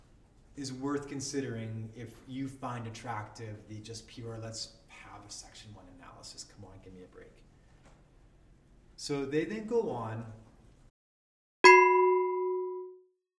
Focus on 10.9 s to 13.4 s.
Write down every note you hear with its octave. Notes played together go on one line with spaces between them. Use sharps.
F#4 B5 C7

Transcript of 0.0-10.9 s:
is worth considering if you find attractive the just pure let's have a section one analysis. Come on give me a break. So they then go on